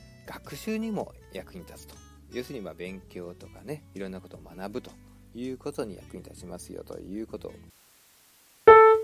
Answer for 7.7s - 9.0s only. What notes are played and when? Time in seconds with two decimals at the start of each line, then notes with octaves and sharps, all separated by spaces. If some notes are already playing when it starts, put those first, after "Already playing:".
8.67 A4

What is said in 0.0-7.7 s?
学習にも役に立つと。要するにま勉強とかねいろんなことを学ぶということに役に立ちますよということを